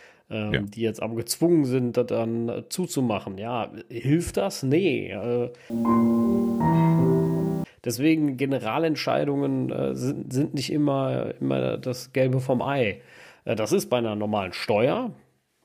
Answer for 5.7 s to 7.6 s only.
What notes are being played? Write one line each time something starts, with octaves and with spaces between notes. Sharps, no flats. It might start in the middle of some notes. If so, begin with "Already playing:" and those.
Already playing: A#2
A#2 C6
G3
E3 A#5
C3
G3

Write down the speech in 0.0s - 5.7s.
ähm, ja. die jetzt aber gezwungen sind, das dann äh, zuzumachen. Ja, hilft das? Nee. Äh,